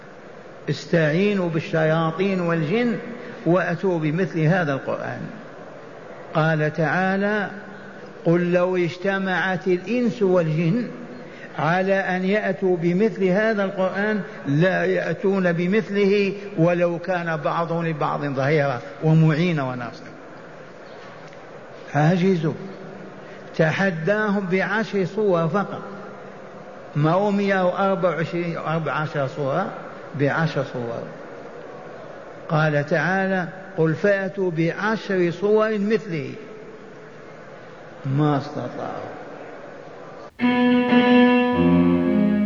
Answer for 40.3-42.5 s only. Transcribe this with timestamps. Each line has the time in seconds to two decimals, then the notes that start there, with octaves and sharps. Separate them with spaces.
40.40 B3
40.88 B3
41.53 F2
42.08 G#3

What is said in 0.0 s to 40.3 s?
استعينوا بالشياطين والجن وأتوا بمثل هذا القرآن. قال تعالى قل لو اجتمعت الإنس والجن على أن يأتوا بمثل هذا القرآن لا يأتون بمثله ولو كان بعضهم لبعض ظهيرا ومعين وناصرا. عجزوا تحداهم بعشر صور فقط. ما هو 124 14 صورة؟ بعشر صور. قال تعالى قل فأتوا بعشر صور مثله. ما استطاعوا.